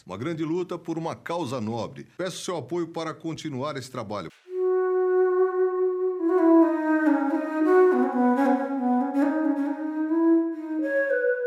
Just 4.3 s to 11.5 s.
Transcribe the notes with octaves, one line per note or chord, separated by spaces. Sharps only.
F#4
E4
F#4
E4
D#4
C#4
E4
D#4
F#4
B3
C#4
B3
C#4
B3
C#4
B3
C#4
C#4
D#4
C#4
C#4
D#4
E4
D#4
C#5
B4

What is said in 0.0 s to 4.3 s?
Uma grande luta por uma causa nobre. Peço seu apoio para continuar esse trabalho.